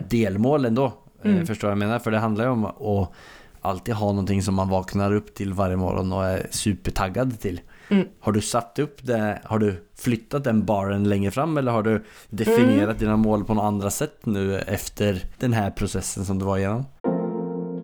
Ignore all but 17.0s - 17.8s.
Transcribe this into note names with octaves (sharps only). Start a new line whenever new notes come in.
F3 A3 C4 F4 A#4